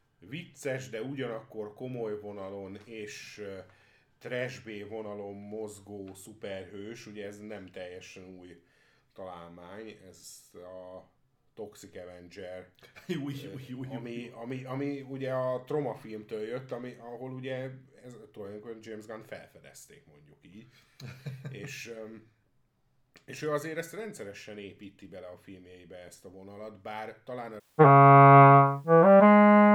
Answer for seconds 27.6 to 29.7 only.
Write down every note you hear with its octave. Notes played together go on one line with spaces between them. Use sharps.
D#3
C#3
E3
G3
G#3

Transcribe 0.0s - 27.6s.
vicces, de ugyanakkor komoly vonalon és trash B vonalon mozgó szuperhős, ugye ez nem teljesen új találmány, ez a Toxic Avenger, új, új, új, ami, ami, ami ugye a Troma filmtől jött, ami, ahol ugye ez, tulajdonképpen James Gunn felfedezték mondjuk így, és és ő azért ezt rendszeresen építi bele a filmjeibe ezt a vonalat, bár talán a